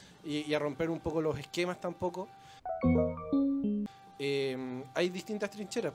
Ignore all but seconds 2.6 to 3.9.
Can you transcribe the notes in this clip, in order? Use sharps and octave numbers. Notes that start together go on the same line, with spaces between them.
E5 F#5
F2 E3 B3 C5 C#6 C#7
A#4 C5 D#5
D6
C#4
G#3